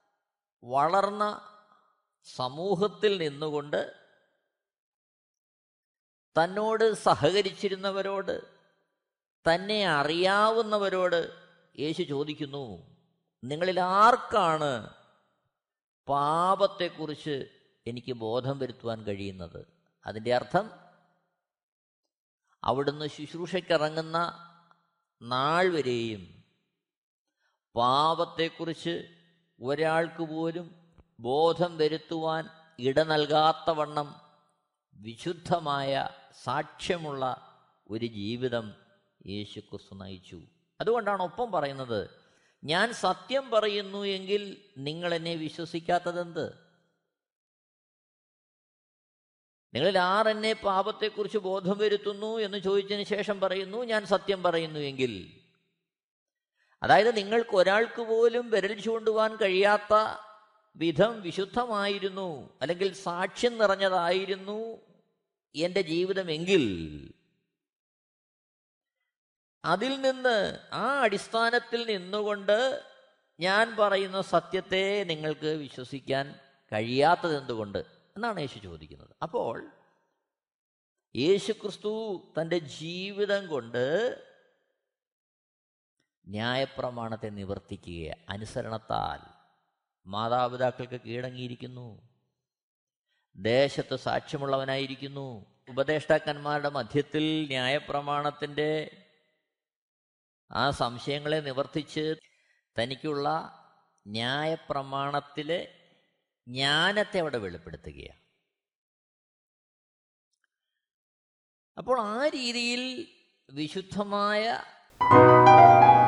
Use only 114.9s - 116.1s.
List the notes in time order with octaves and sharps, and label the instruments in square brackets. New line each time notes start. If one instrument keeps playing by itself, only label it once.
[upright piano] B5
B2 B3 D#4 C6
B5
G5
F5
G#5